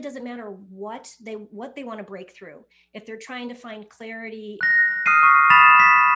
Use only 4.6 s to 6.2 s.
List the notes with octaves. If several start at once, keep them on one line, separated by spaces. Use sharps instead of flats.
F#6 A#6
D#6 F6 F#6 C7 D#7
C#6 B6
B5 D#6 A6 B6 E7 F7
A6 B6